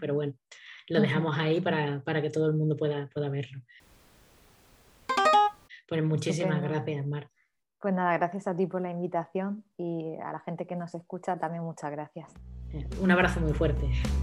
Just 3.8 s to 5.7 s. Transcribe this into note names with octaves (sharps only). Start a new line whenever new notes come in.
C5
G4
D#5
G#4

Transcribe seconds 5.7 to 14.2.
Pues muchísimas gracias, Mar. Pues nada, gracias a ti por la invitación y a la gente que nos escucha también muchas gracias. Un abrazo muy fuerte.